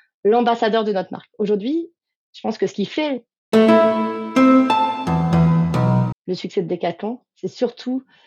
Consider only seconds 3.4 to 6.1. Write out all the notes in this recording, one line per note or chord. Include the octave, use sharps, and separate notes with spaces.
A3
E4
C4
A5
E2
E2
B1